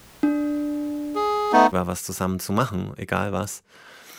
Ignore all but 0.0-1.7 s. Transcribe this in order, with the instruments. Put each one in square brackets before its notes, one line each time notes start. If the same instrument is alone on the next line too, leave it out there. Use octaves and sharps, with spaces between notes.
[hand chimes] D4
[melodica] G#4
A3 B3 D#4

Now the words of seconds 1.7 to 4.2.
war, was zusammen zu machen, egal was.